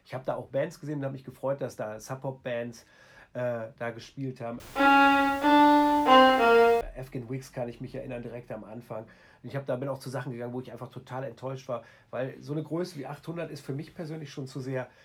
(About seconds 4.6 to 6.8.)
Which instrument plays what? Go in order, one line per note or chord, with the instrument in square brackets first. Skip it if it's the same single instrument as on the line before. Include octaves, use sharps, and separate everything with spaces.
[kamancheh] C#4
D4
C4
A#3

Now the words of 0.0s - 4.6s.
Ich habe da auch Bands gesehen und habe mich gefreut, dass da Sub-Pop-Bands äh, da gespielt haben.